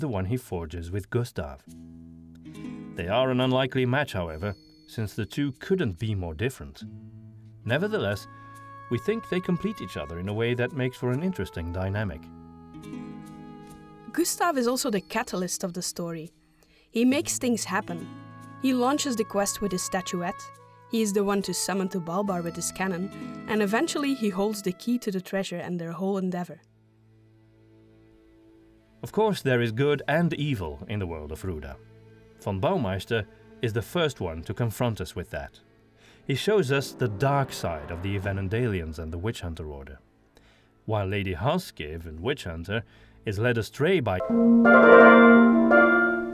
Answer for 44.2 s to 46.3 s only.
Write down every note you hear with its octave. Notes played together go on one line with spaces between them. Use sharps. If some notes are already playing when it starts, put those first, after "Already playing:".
Already playing: C5 E5
A#3
A#3
G4 D5 F5
C5 E5
E4 A#4 D5
C5 E5
A#3 D5 F5
A#3
G4
E4
F4 D5 F5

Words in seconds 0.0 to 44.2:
the one he forges with Gustav. They are an unlikely match, however, since the two couldn't be more different. Nevertheless, we think they complete each other in a way that makes for an interesting dynamic. Gustav is also the catalyst of the story. He makes things happen. He launches the quest with his statuette, he is the one to summon Tubalbar with his cannon, and eventually he holds the key to the treasure and their whole endeavor. Of course, there is good and evil in the world of Hruda. Von Baumeister is the first one to confront us with that. He shows us the dark side of the Evanendalians and the Witch Hunter Order. While Lady Hoskiv in Witch Hunter is led astray by